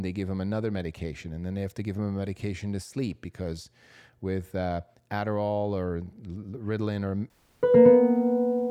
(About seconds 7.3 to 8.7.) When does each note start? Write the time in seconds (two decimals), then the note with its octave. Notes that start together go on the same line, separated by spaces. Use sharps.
7.63 B4
7.74 A#3
7.85 B3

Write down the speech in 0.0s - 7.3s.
they give them another medication and then they have to give them a medication to sleep because with uh, Adderall or Ritalin or